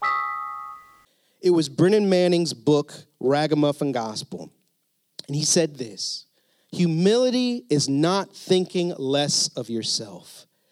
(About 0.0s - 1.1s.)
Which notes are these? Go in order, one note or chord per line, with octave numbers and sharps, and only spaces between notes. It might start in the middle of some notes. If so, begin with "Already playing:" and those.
G#5 C#6 D#6 E6 B6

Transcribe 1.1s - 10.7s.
It was brennan manning's book ragamuffin gospel and he said this Humility is not thinking less of yourself.